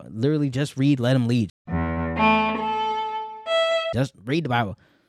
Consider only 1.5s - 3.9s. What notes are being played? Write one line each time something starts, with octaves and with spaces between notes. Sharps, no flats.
E2
A3
A4
E5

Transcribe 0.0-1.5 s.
Literally just read, let him lead.